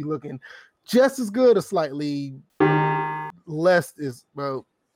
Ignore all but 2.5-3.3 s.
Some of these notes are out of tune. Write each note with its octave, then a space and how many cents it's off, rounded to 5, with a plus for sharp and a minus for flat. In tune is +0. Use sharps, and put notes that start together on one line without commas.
D#3 -20 G4 +20